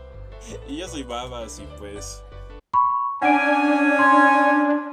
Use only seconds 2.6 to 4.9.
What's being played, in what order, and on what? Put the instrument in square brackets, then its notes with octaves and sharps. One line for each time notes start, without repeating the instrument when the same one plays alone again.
[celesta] B5 C#6
[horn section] C#4 G#5 [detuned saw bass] D4 [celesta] F#5 D7
[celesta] C6 G#6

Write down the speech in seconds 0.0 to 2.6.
Y yo soy Babas y pues